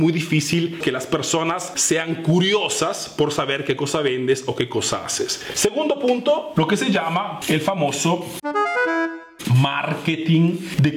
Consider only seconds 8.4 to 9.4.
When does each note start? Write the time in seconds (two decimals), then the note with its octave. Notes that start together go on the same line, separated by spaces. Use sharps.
8.44 D4
8.55 G#4
8.65 F5
8.76 B4
8.86 E4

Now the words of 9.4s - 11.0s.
marketing de